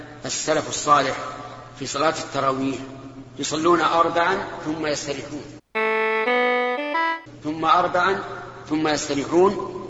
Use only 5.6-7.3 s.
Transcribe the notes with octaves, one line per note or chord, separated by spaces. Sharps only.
A3
B3
D4
E4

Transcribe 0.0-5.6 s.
السلف الصالح في صلاة التراويح يصلون أربعا ثم يستريحون.